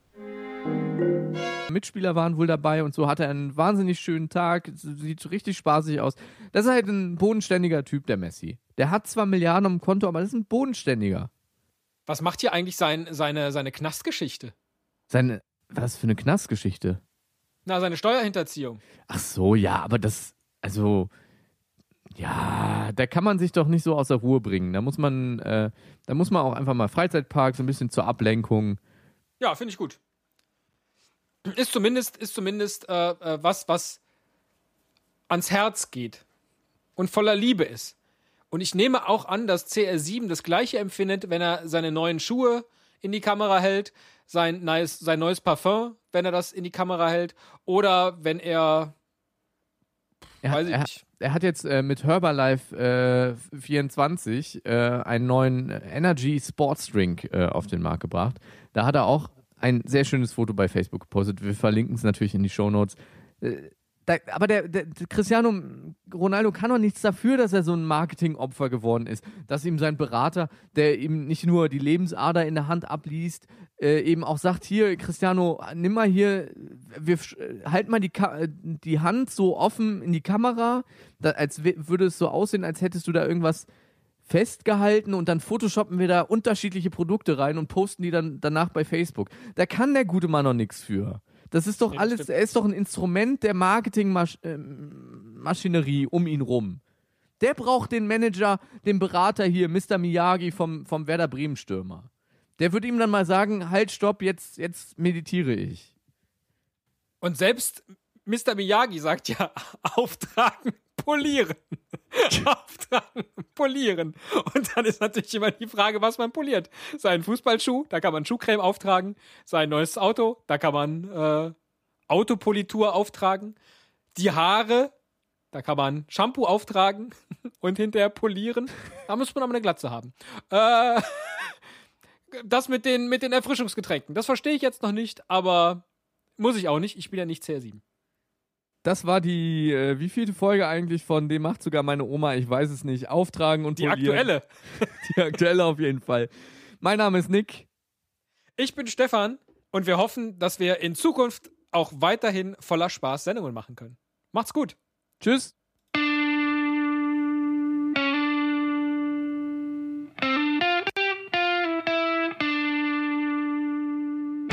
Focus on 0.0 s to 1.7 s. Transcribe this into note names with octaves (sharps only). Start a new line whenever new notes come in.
G#3 C4
D#3 G3 B3
F4 C5
B4 C#5 F5